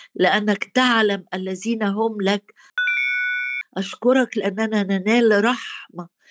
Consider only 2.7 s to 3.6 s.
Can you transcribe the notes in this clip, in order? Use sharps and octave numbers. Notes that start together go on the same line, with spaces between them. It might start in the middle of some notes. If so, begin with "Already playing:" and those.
F#6
D7
C#7